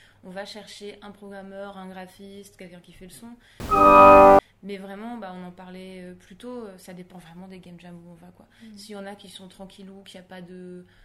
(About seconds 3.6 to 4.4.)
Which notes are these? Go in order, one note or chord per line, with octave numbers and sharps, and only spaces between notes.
G3 B3 D4 G4 D#6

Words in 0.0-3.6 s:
On va chercher un programmeur, un graphiste, quelqu'un qui fait le son.